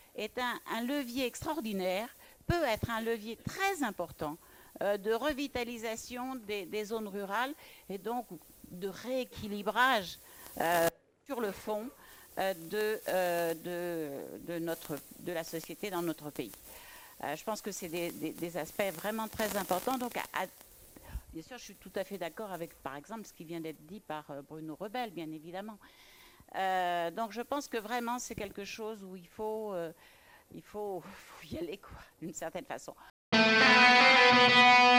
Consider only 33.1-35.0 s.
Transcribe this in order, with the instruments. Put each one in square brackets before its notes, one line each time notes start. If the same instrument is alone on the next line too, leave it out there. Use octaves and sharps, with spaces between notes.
[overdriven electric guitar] A3
C4
B3
C4
B3
B3
B3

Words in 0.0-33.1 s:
est un, levier extraordinaire, peut être un levier très important euh, de revitalisation des, zones rurales et donc de rééquilibrage euh, sur le fond euh, de, notre, de la société dans notre pays. je pense que c'est des, aspects vraiment très importants. Donc, bien sûr, je suis tout à fait d'accord avec, par exemple, ce qui vient d'être dit par Bruno Rebel, bien évidemment. Euh, donc je pense que vraiment c'est quelque chose où il faut, euh, il faut, y aller, quoi, d'une certaine façon.